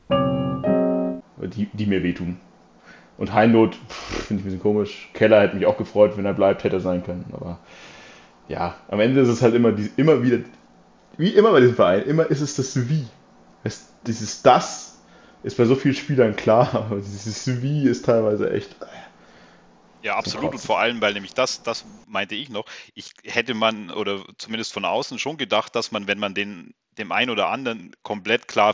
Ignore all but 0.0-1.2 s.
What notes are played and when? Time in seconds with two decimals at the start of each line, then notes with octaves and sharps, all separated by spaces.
0.10 F#1 B2 C4 C#5 D6 F7
0.64 F#3 C4 G#4 D#5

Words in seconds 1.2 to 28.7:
die, die mir wehtun. Und Heinloth finde ich ein bisschen komisch. Keller hätte mich auch gefreut, wenn er bleibt, hätte er sein können. Aber ja, am Ende ist es halt immer, die, immer wieder wie immer bei diesem Verein, immer ist es das Wie. Es, dieses Das ist bei so vielen Spielern klar, aber dieses Wie ist teilweise echt. Ja, absolut. Und vor allem, weil nämlich das, das meinte ich noch, ich hätte man, oder zumindest von außen schon gedacht, dass man, wenn man den, dem einen oder anderen komplett klar